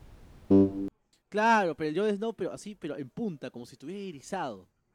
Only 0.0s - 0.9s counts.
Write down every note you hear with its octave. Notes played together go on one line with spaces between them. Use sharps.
G2